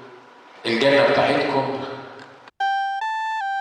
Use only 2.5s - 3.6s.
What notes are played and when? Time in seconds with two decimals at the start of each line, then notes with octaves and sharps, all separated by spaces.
2.60 G5
3.01 A5
3.41 G5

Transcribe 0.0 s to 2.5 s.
الجنة بتاعتكم.